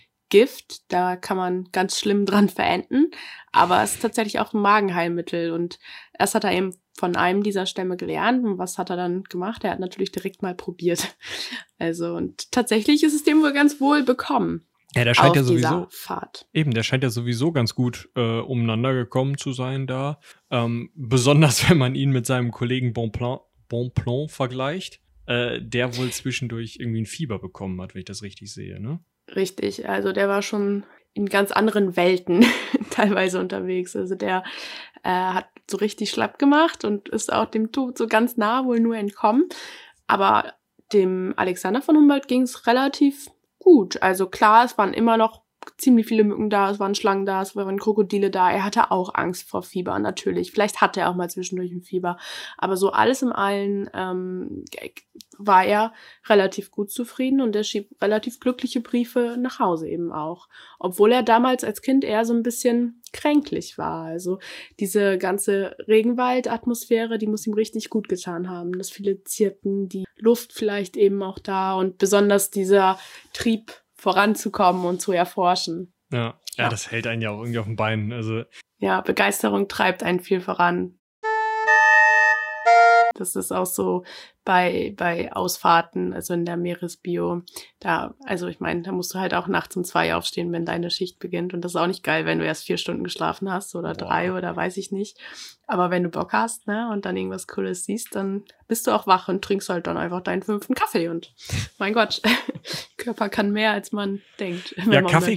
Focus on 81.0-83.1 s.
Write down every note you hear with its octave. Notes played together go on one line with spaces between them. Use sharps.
A4
D#5 A5
A#4 F5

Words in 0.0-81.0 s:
Gift, da kann man ganz schlimm dran verenden, aber es ist tatsächlich auch ein Magenheilmittel und erst hat er eben von einem dieser Stämme gelernt und was hat er dann gemacht? Er hat natürlich direkt mal probiert. Also und tatsächlich ist es dem wohl ganz wohl bekommen. Ja, der scheint ja sowieso. Fahrt. Eben, der scheint ja sowieso ganz gut äh, umeinander gekommen zu sein da. Ähm, besonders wenn man ihn mit seinem Kollegen Bonplan Bonplan vergleicht, äh, der wohl zwischendurch irgendwie ein Fieber bekommen hat, wenn ich das richtig sehe, ne? Richtig, also der war schon in ganz anderen Welten teilweise unterwegs. Also der äh, hat so richtig schlapp gemacht und ist auch dem Tod so ganz nah wohl nur entkommen. Aber dem Alexander von Humboldt ging es relativ gut. Also klar, es waren immer noch ziemlich viele Mücken da, es waren Schlangen da, es waren Krokodile da. Er hatte auch Angst vor Fieber, natürlich. Vielleicht hatte er auch mal zwischendurch ein Fieber. Aber so alles im Allen ähm, war er relativ gut zufrieden und er schrieb relativ glückliche Briefe nach Hause eben auch. Obwohl er damals als Kind eher so ein bisschen kränklich war. Also diese ganze Regenwaldatmosphäre, die muss ihm richtig gut getan haben. Das viele Zirpen, die Luft vielleicht eben auch da und besonders dieser Trieb voranzukommen und zu erforschen. Ja, ja, das hält einen ja auch irgendwie auf den Beinen. Also ja, Begeisterung treibt einen viel voran.